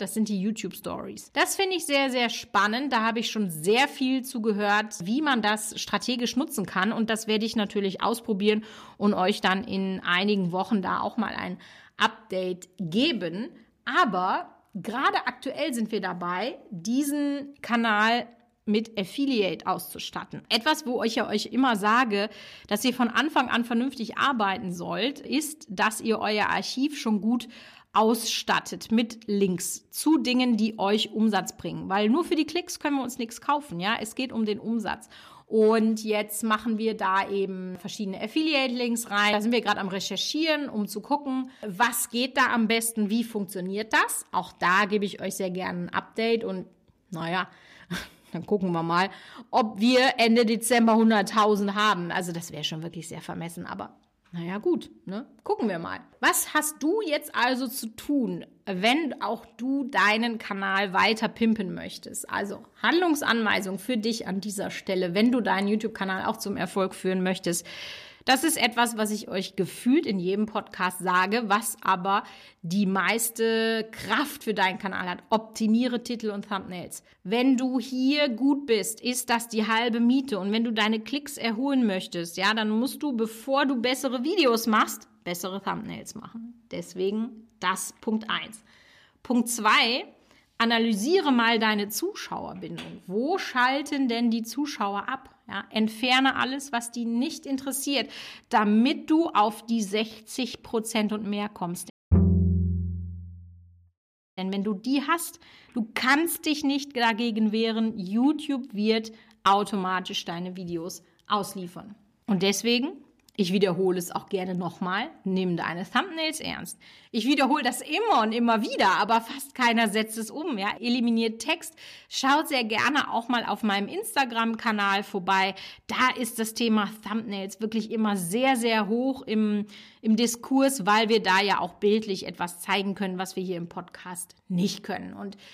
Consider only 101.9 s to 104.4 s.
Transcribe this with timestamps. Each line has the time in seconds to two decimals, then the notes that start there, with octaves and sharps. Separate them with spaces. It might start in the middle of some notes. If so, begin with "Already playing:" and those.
102.12 F2 F3 G3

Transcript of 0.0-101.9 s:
Das sind die YouTube Stories. Das finde ich sehr, sehr spannend. Da habe ich schon sehr viel zu gehört, wie man das strategisch nutzen kann. Und das werde ich natürlich ausprobieren und euch dann in einigen Wochen da auch mal ein Update geben. Aber gerade aktuell sind wir dabei, diesen Kanal mit Affiliate auszustatten. Etwas, wo ich ja euch immer sage, dass ihr von Anfang an vernünftig arbeiten sollt, ist, dass ihr euer Archiv schon gut ausstattet mit Links zu Dingen, die euch Umsatz bringen. Weil nur für die Klicks können wir uns nichts kaufen, ja. Es geht um den Umsatz. Und jetzt machen wir da eben verschiedene Affiliate-Links rein. Da sind wir gerade am Recherchieren, um zu gucken, was geht da am besten, wie funktioniert das. Auch da gebe ich euch sehr gerne ein Update und naja, dann gucken wir mal, ob wir Ende Dezember 100.000 haben. Also das wäre schon wirklich sehr vermessen, aber naja, gut, ne? Gucken wir mal. Was hast du jetzt also zu tun, wenn auch du deinen Kanal weiter pimpen möchtest? Also Handlungsanweisung für dich an dieser Stelle, wenn du deinen YouTube-Kanal auch zum Erfolg führen möchtest. Das ist etwas, was ich euch gefühlt in jedem Podcast sage, was aber die meiste Kraft für deinen Kanal hat. Optimiere Titel und Thumbnails. Wenn du hier gut bist, ist das die halbe Miete. Und wenn du deine Klicks erholen möchtest, ja, dann musst du, bevor du bessere Videos machst, bessere Thumbnails machen. Deswegen das Punkt eins. Punkt zwei analysiere mal deine Zuschauerbindung. Wo schalten denn die Zuschauer ab? Ja, entferne alles, was die nicht interessiert, damit du auf die 60 Prozent und mehr kommst.